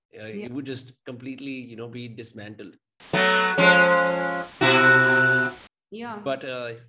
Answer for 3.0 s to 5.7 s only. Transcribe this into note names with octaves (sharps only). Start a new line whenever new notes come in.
F#3 A3 B3
F3 G#3 C#4
B2 E4 F#4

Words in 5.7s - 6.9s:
yeah but uh,